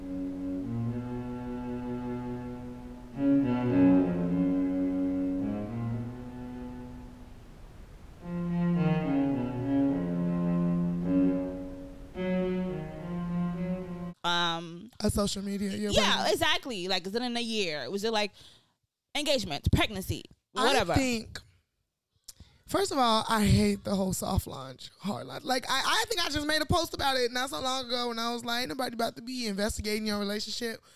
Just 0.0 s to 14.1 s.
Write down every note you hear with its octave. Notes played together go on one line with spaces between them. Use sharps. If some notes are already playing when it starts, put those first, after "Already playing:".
Already playing: F#2
F#2
A#2
B2
C#3
B2
F#2
F2
F#2
G#2
A#2
B2
F3
F3
D#3
C#3
B2
C#3
F2
F#2
F#3
F#3
D#3
F3
F3
F#3
F3